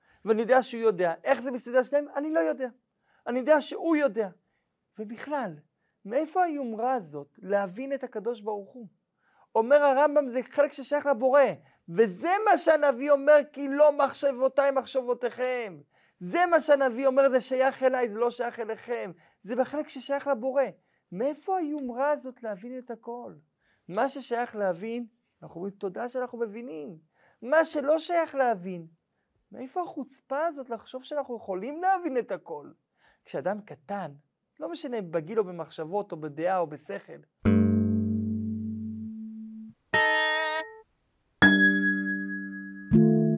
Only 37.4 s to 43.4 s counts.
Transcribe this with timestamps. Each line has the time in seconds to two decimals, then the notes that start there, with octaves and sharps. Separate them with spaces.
37.45 G2 A3
39.94 D#4 A4 A#6
41.42 G3 D4 G#6
42.91 D#3 A3 F4